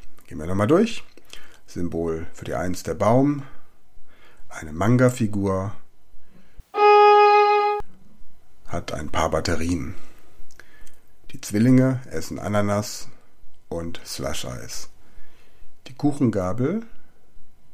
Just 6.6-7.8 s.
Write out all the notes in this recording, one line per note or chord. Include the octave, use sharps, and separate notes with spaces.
G#4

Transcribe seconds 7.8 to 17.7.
hat ein paar Batterien. Die Zwillinge essen Ananas und Slush-Eis. Die Kuchengabel,